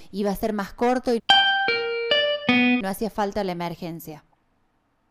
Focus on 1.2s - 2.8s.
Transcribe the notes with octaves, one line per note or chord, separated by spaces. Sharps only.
G5
A#4
D5
B3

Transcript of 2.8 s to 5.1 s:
no hacía falta la emergencia.